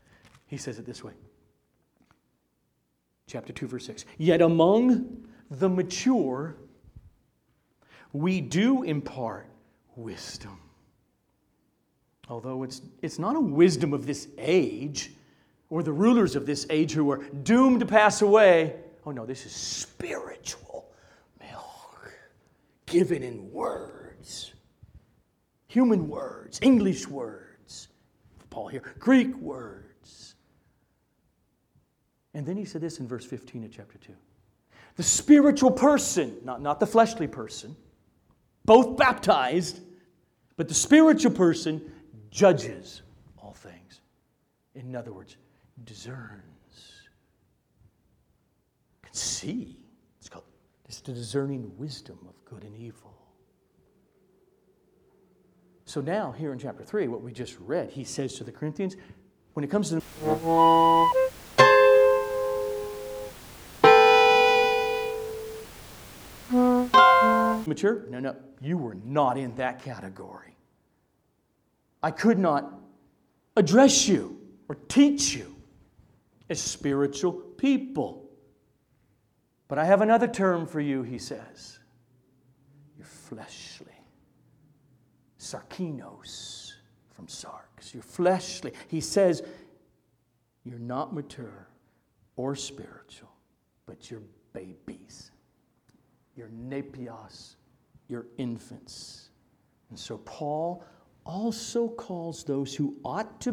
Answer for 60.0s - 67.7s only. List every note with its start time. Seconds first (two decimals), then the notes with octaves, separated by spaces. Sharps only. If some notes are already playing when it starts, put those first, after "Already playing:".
60.18 A2 D#3
60.39 E3
60.57 B5
61.14 C5
61.58 G#4 C5 A5
63.84 A4 B4 G5 C6
66.50 B3
66.94 C5 F5 F#5
67.21 A3